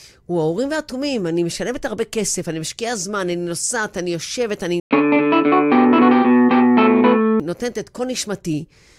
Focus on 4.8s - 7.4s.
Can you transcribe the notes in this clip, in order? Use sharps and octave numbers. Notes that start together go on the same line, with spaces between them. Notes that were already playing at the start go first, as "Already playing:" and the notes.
D3 C#4
D4
D3
E4
D3
F#4
B2 G4
E4
B2 F#4
G4
B2
B2 G4
A3 A4
A3 B4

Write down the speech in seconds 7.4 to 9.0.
נותנת את כל נשמתי,